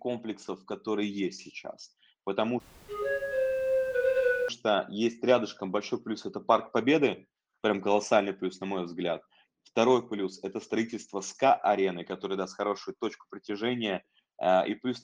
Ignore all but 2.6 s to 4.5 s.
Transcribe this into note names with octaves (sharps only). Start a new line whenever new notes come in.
G#4
C#5
C5
B4
C5
C5
B4